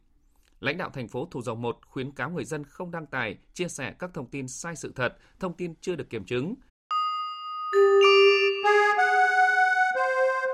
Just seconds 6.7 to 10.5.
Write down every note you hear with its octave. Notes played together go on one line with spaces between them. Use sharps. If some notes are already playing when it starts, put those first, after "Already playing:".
D#6
G4 A6
D6 D7 F7
G#4
F#5
C5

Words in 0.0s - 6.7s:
Lãnh đạo thành phố Thủ Dầu Một khuyến cáo người dân không đăng tải, chia sẻ các thông tin sai sự thật, thông tin chưa được kiểm chứng.